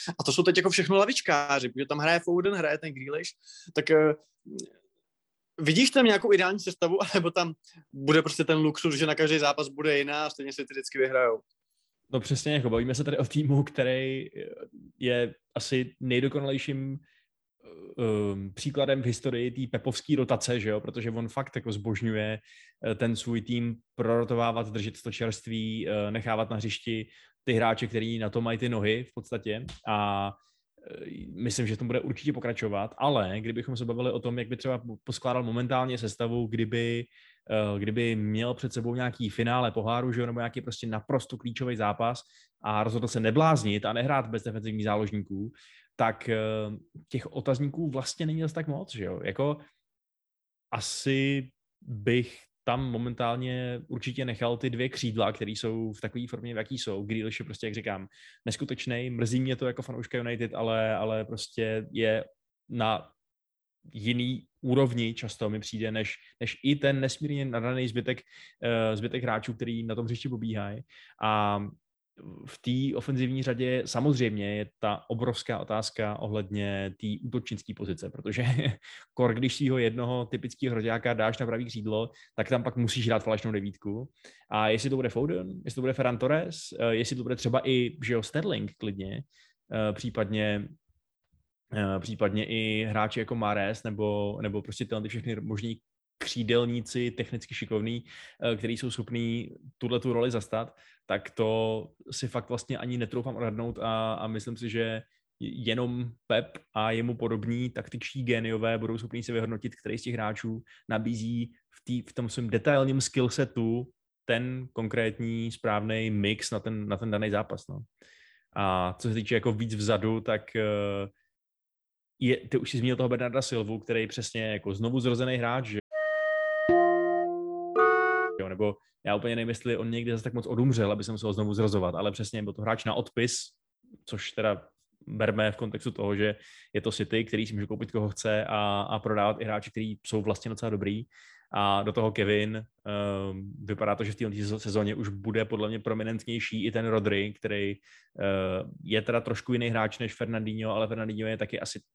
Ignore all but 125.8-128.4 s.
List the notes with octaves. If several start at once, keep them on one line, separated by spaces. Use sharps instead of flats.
D#5
F4
F#4 A4 D#6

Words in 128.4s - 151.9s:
jo? nebo já úplně nevím, jestli on někdy zase tak moc odumřel, aby se musel znovu zrozovat, ale přesně byl to hráč na odpis, což teda berme v kontextu toho, že je to City, který si může koupit koho chce a, a prodávat i hráči, kteří jsou vlastně docela dobrý. A do toho Kevin, um, vypadá to, že v této sezóně už bude podle mě prominentnější i ten Rodry, který uh, je teda trošku jiný hráč než Fernandinho, ale Fernandinho je taky asi